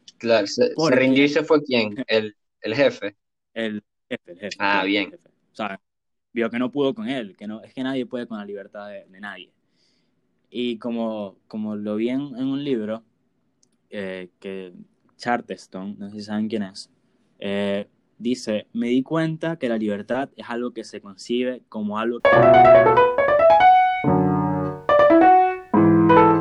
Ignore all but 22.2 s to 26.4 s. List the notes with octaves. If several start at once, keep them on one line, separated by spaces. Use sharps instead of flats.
C#5
C#2 B2 D5
E5
F#5
E5
C#5
A4
B4
C#5
D5
E5
G#5
F#5
F#2 D3
D5
D5
E4
F#4
G#2 E3
B4
A4